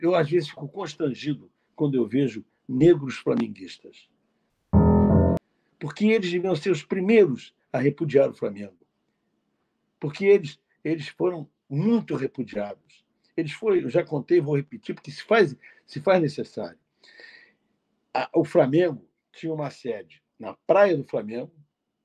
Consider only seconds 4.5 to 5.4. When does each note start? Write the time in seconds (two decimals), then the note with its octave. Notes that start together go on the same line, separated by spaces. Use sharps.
4.73 E1
5.10 F1